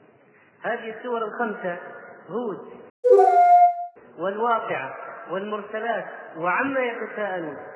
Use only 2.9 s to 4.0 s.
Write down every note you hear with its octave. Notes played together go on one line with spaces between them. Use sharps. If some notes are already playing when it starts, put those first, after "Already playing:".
B4
G4
F#5
F5